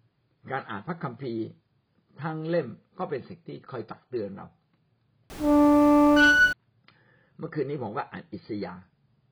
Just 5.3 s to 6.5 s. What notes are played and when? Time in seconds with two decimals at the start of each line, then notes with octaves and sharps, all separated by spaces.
5.41 D4
6.16 F#6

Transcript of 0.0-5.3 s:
การอ่านพระคัมภีร์ทั้งเล่มก็เป็นสิ่งที่คอยตักเตือนเรา